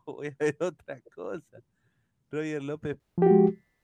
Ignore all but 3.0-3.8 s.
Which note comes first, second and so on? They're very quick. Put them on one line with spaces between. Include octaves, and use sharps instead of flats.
F3 G4 F#4 G#3